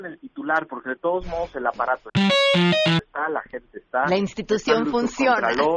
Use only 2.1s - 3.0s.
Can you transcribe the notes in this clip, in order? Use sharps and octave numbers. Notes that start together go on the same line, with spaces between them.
G3
C#5
F3
D#5
E3